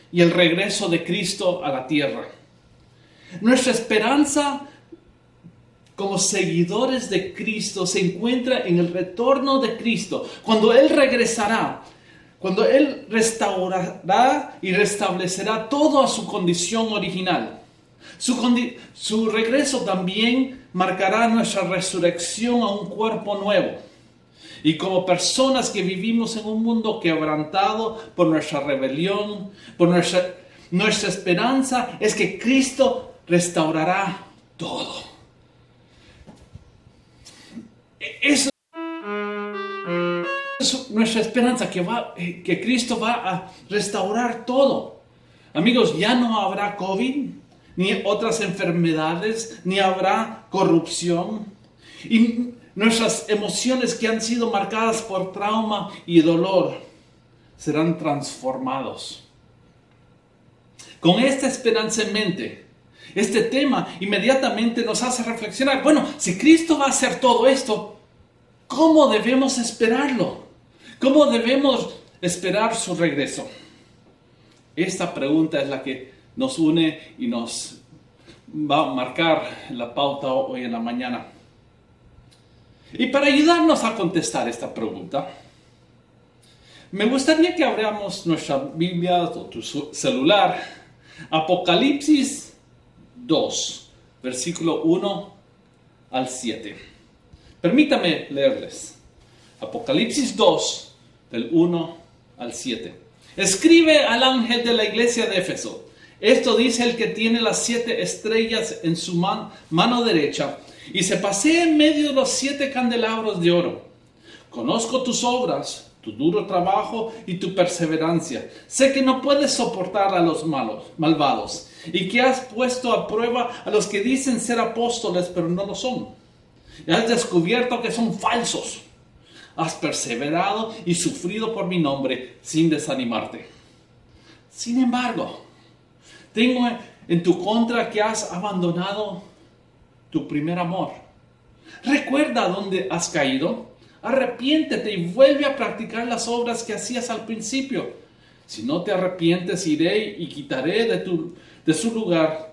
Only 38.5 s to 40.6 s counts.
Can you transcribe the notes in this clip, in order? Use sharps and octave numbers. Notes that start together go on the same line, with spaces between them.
E4
G#3
G4
F3
C#5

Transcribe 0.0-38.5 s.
y el regreso de Cristo a la tierra. Nuestra esperanza como seguidores de Cristo se encuentra en el retorno de Cristo, cuando Él regresará, cuando Él restaurará y restablecerá todo a su condición original. Su, regreso también marcará nuestra resurrección a un cuerpo nuevo. Y como personas que vivimos en un mundo quebrantado por nuestra rebelión, por nuestra, nuestra esperanza es que Cristo restaurará todo. Esa